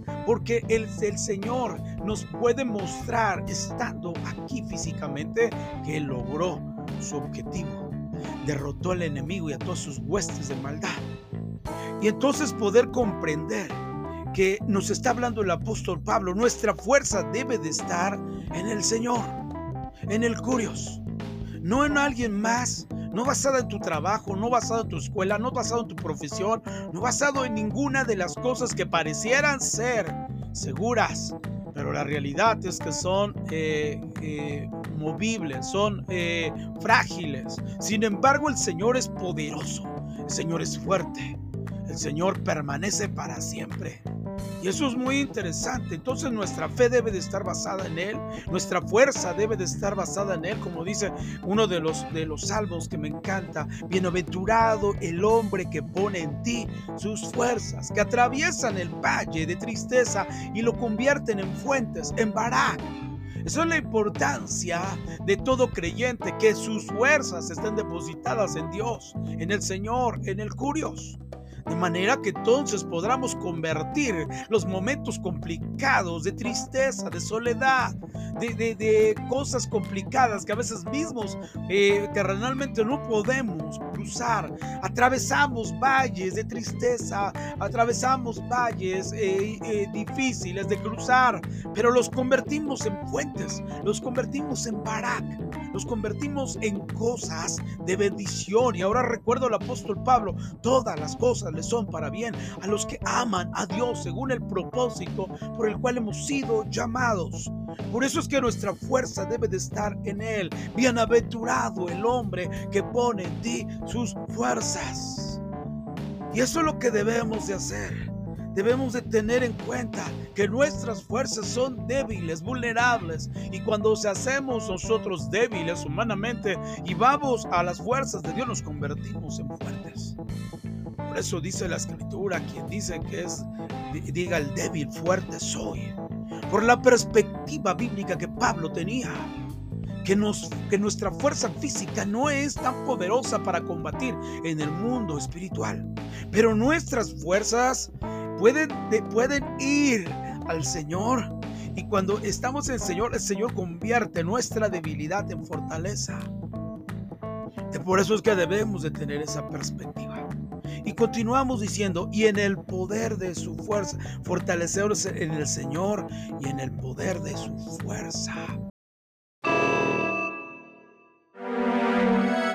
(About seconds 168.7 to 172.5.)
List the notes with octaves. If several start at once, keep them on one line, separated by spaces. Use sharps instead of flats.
D#1 C#3 E4 D6 E7
G3 A#3 B3
E5 F#5 G#6 C#7